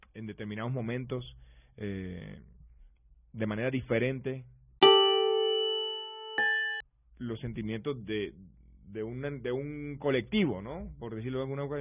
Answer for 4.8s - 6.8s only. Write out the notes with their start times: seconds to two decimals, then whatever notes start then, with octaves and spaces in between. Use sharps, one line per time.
4.83 G4 A4 F#7
6.38 G#5 A6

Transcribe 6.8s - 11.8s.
los sentimientos de, de un, de un colectivo, ¿no? Por decirlo de alguna manera.